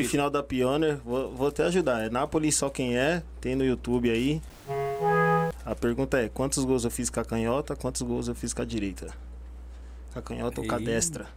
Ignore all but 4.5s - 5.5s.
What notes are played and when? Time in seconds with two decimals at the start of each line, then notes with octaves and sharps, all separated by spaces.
4.68 C#3
5.00 E3 G#4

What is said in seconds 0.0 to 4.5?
Semifinal da Pioneer, vou, vou te ajudar. É Napoli só quem é, tem no YouTube aí.